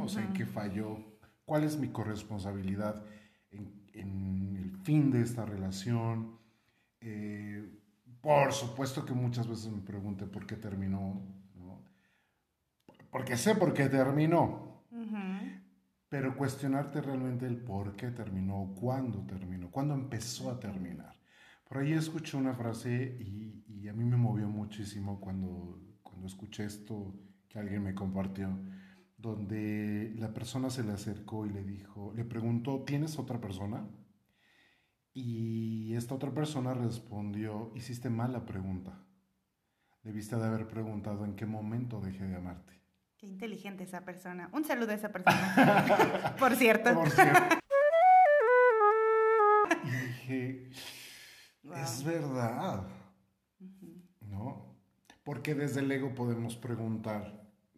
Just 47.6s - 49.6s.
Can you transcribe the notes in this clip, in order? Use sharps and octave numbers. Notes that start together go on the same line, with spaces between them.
C#5
D5
E5
F#5
D5
A4
B4
A4
G#4
A4
G#4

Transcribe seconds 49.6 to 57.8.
Y dije, es verdad. ¿No? Porque desde el ego podemos preguntar,